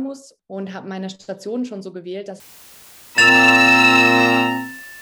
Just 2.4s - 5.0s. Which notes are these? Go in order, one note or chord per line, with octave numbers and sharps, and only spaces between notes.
A#2 C4 A#5 E6 A6 E7 F7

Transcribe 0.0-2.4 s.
muss. Und habe meine Station schon so gewählt, dass